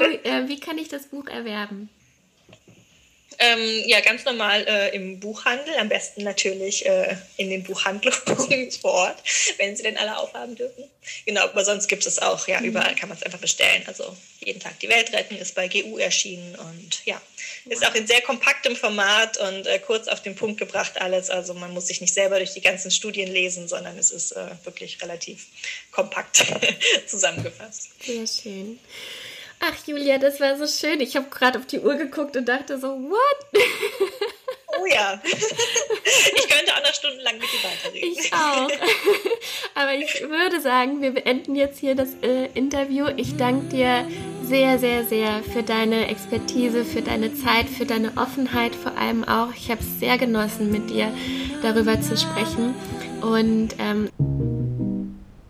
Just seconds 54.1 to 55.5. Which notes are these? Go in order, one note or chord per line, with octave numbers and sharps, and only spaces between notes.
C#2
B2 A#3 D#4
B2
G3 B3 D#4